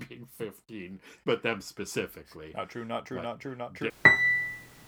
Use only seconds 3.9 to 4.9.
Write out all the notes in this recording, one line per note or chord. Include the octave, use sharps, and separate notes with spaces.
B6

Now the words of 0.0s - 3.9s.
being 15, but them specifically. Not true, not true, But not true, not D- true.